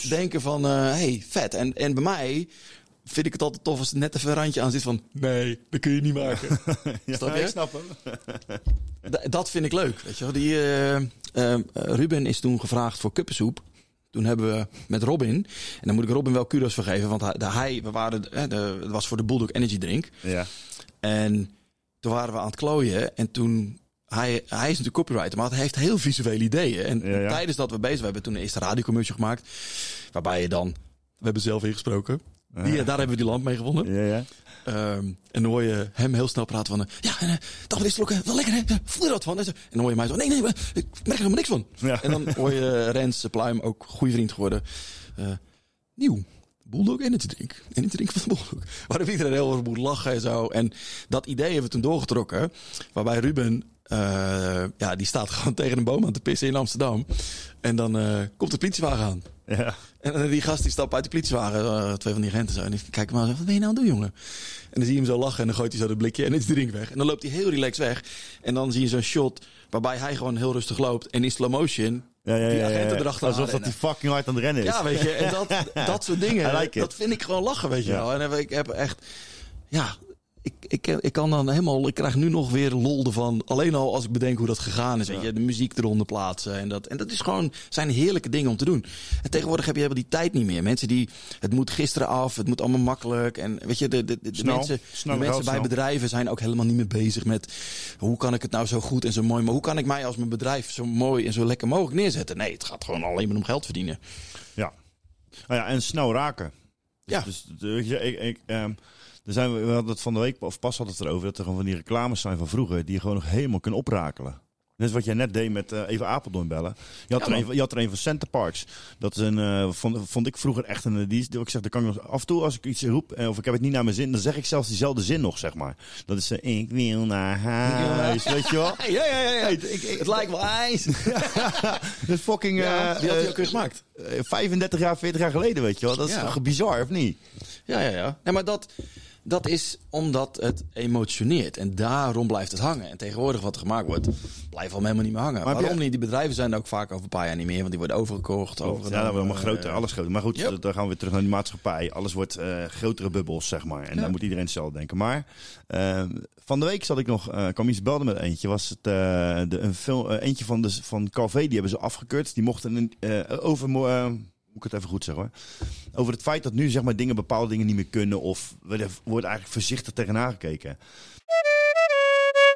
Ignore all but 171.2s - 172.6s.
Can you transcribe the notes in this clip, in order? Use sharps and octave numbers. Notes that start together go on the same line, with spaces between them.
E5
D5
E5
D5
C#5
C#5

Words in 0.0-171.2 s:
denken van, eh hey, vet. En, en bij mij vind ik het altijd tof als er net even een randje aan zit van, nee, dat kun je niet maken. Ja, Snap je? ik snap hem. D- dat vind ik leuk. Weet je wel. Die, eh, eh, Ruben is toen gevraagd voor kuppensoep. Toen hebben we met Robin, en dan moet ik Robin wel kudos voor geven, want hij, de, hij we waren, de, het was voor de Bulldog Energy Drink. Ja. En toen waren we aan het klooien en toen, hij, hij is natuurlijk copywriter, maar hij heeft heel visuele ideeën. En Ja, ja. tijdens dat we bezig we hebben toen de eerste radiocommercial gemaakt, waarbij je dan, we hebben zelf ingesproken. Die, daar hebben we die lamp mee gewonnen. Ja, ja. Ehm, en dan hoor je hem heel snel praten van... eh, ja, en, eh, dag meneer Slokken, wel lekker hè? Voel je wat van? En dan hoor je mij zo... Nee, nee, ik merk er helemaal niks van. Ja. En dan hoor je Rens Pluim, ook goede vriend geworden. eh, nieuw. Bulldog Energy Drink. Energy Drink van de Bulldog. Waarop iedereen heel erg moet lachen en zo. En dat idee hebben we toen doorgetrokken. Waarbij Ruben... eh, ja, die staat gewoon tegen een boom aan te pissen in Amsterdam. En dan eh, komt de politiewagen aan. Ja. En die gast die stapt uit de politiewagen, eh, twee van die agenten zo. En die kijken maar zo, wat ben je nou aan het doen, jongen? En dan zie je hem zo lachen en dan gooit hij zo de blikje en is de drink weg. En dan loopt hij heel relaxed weg. En dan zie je zo'n shot waarbij hij gewoon heel rustig loopt. En in slow motion Ja, ja, die ja, ja, agenten ja. erachteraan Alsof dat die fucking hard aan het rennen is. Ja, weet je. En dat, dat soort dingen, like dat vind ik gewoon lachen, weet je wel. En ik heb echt, ja... Ik, ik, ik kan dan helemaal, ik krijg nu nog weer lol ervan. Alleen al als ik bedenk hoe dat gegaan is. Weet je, de muziek eronder plaatsen. En dat, en dat is gewoon, zijn heerlijke dingen om te doen. En tegenwoordig heb je helemaal die tijd niet meer. Mensen die, het moet gisteren af, het moet allemaal makkelijk. En weet je, de, de, de, Snel. mensen, de mensen bij snel. bedrijven zijn ook helemaal niet meer bezig met hoe kan ik het nou zo goed en zo mooi. Maar hoe kan ik mij als mijn bedrijf zo mooi en zo lekker mogelijk neerzetten? Nee, het gaat gewoon alleen maar om geld verdienen. Ja. Nou ja, en snel raken. Ja. Dus eh, weet je, ik, ik, ehm, er zijn, we we hadden het van de week, of pas hadden het erover, dat er gewoon van die reclames zijn van vroeger, die je gewoon nog helemaal kunnen oprakelen. Net wat jij net deed met eh, even Apeldoorn bellen. Je had, Ja, er een, je had er een van Center Parks. Dat is een, eh, vond, vond ik vroeger echt een, die, ik zeg, dan kan ik nog af en toe als ik iets roep, eh, of ik heb het niet naar mijn zin, dan zeg ik zelfs diezelfde zin nog, zeg maar. Dat is, ik wil naar huis, weet je wel? Ja, ja, ja. ja. Ik- ik- het lijkt wel ijs. Dat fucking, Ja, die had hij ook weer gemaakt. eh, 35 jaar, 40 jaar geleden, weet je wel. Dat is Ja. toch bizar, of niet? Ja, ja, ja. Nee, maar dat, dat is omdat het emotioneert. En daarom blijft het hangen. En tegenwoordig wat er gemaakt wordt, blijft al helemaal niet meer hangen. Maar Waarom je- niet? Die bedrijven zijn er ook vaak over een paar jaar niet meer. Want die worden overgekocht. Ja, overgenomen. dat wordt allemaal groter, alles groter. Maar goed, Yep. dan gaan we weer terug naar die maatschappij. Alles wordt eh, grotere bubbels, zeg maar. En Ja. dan moet iedereen hetzelfde denken. Maar eh, van de week zat ik nog, eh kwam iets belden met eentje. Was het de, een film, eentje van, de, van Calvé, die hebben ze afgekeurd. Die mochten een, over, moet ik het even goed zeggen hoor. Over het feit dat nu zeg maar dingen, bepaalde dingen niet meer kunnen. Of er wordt eigenlijk voorzichtig tegenaan gekeken.